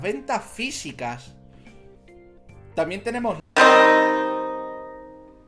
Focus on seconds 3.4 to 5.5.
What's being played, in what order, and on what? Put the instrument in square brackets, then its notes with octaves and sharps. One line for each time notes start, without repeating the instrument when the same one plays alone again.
[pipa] D#3 G3 C4 D#4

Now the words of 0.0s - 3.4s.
ventas físicas. También tenemos